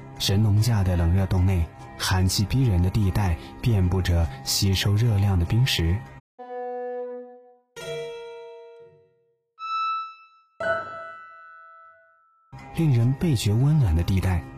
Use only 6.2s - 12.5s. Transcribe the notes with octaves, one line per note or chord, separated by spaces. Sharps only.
B3
A#4 E5
E6
E5 F#6